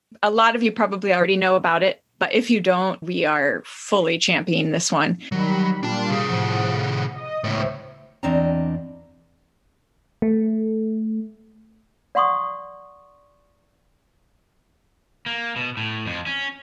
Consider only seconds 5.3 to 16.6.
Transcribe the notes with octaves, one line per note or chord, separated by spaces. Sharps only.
D#3 F#3 G3 B5
A#2 G3 D4 F4 A5
C3 G#4
A2 F3 F#5
D#5 D#6
C#2 A2 C5 C#5 E5
E2 C4 D4 D5 D#5 A#5
A3
D5 F#5 C6 C#6 D#6
A#3
B2
A2
F2
C#4